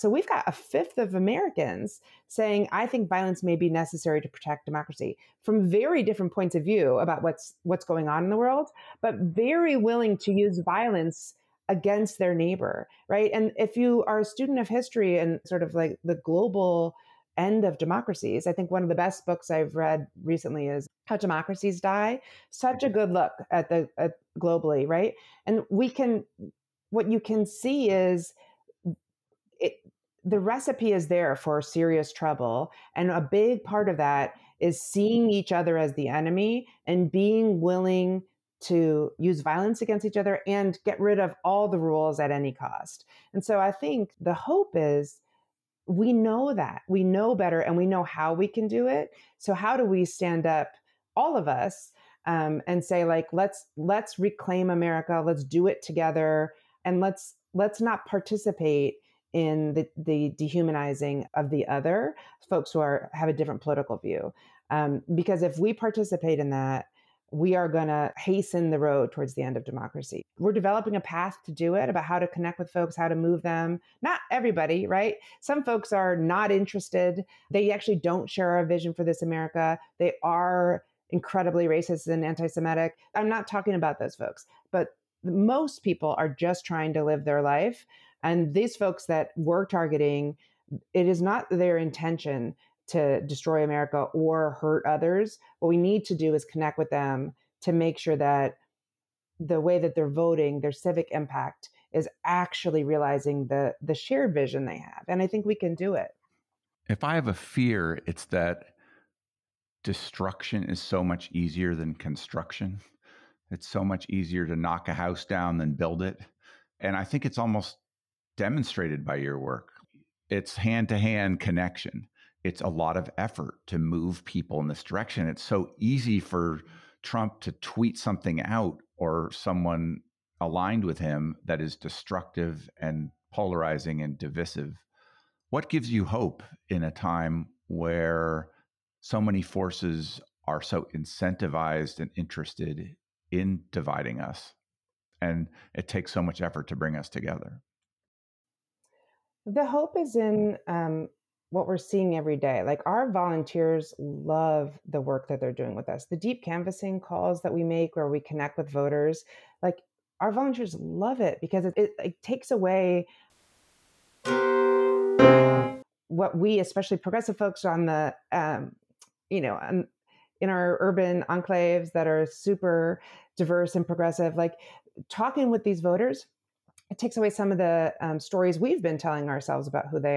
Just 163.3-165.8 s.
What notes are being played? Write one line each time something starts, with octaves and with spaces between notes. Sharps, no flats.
B3 G4 A#4 C5
C3 G#3 C4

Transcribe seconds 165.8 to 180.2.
what we, especially progressive folks on the, um, you know, um, in our urban enclaves that are super diverse and progressive, like talking with these voters it takes away some of the um, stories we've been telling ourselves about who they